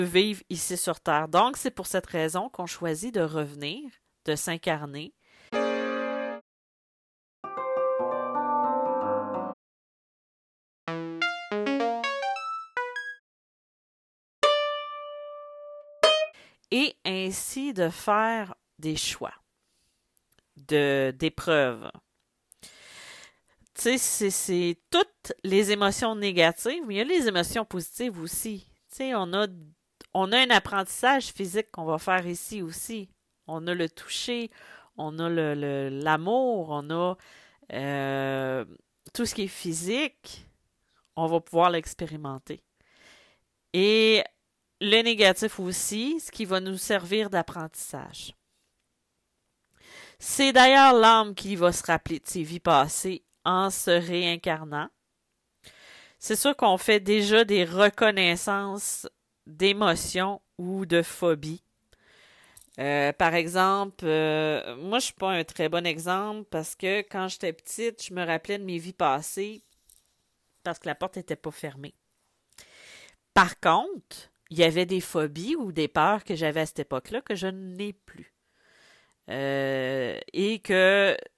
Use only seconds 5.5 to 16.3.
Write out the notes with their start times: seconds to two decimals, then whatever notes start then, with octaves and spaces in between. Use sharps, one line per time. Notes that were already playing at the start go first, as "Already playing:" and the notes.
5.52 A#3 C#4 G#4 C5 D5
7.44 G4
7.57 C5
7.77 G4
7.99 B2
8.11 D5
8.35 D4
8.64 C4
8.85 G3
9.01 G#2
9.34 F#3
10.88 E3
11.22 F5
11.51 G#3
11.66 C#4
11.80 A#3
12.04 C#5
12.22 G5
12.36 E6
12.77 B4
12.96 G#6
14.43 D5
16.03 D#5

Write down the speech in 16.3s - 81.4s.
et ainsi de faire des choix, de d'épreuves. Tu sais, c'est toutes les émotions négatives, mais il y a les émotions positives aussi. Tu sais, on a un apprentissage physique qu'on va faire ici aussi. On a le toucher, on a le l'amour, on a euh, tout ce qui est physique, on va pouvoir l'expérimenter. Et le négatif aussi, ce qui va nous servir d'apprentissage. C'est d'ailleurs l'âme qui va se rappeler de ses vies passées en se réincarnant. C'est sûr qu'on fait déjà des reconnaissances d'émotions ou de phobies. Euh, par exemple, euh, moi je suis pas un très bon exemple parce que quand j'étais petite, je me rappelais de mes vies passées parce que la porte n'était pas fermée. Par contre, il y avait des phobies ou des peurs que j'avais à cette époque-là que je n'ai plus. Euh, et que